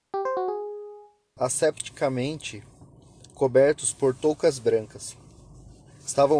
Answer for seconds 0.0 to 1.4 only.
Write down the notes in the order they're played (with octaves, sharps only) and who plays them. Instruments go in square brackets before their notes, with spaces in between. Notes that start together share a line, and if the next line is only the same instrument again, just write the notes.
[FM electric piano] G4
C5
F#4
G#4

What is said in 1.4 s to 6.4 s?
asepticamente cobertos por toucas brancas. Estavam